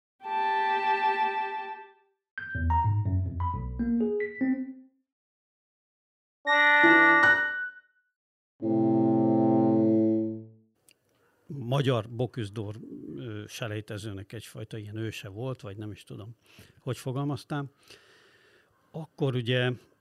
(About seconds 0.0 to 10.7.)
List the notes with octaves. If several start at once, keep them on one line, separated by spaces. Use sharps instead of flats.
G4 A5
G6
E2
A#5
G#2
F#2
F2
B5
B1
A#3
G#4
B6
C4
D4 A#6
E3
F#6
A2 C3